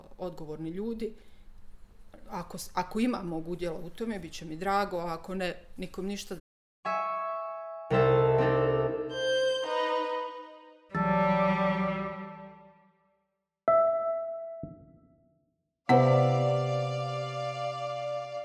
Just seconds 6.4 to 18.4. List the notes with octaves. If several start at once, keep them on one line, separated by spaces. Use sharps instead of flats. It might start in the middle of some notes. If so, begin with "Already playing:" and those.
E5 G#5 C#6
C2 D#4 A4 C5 E5 A5
C4 D4 D#4 A4
C5 G6
D#4 B4
C2 E3 F#3 G3 A4 A6
E5
C3 B3 E4 B4 C5 D5 F5 F#5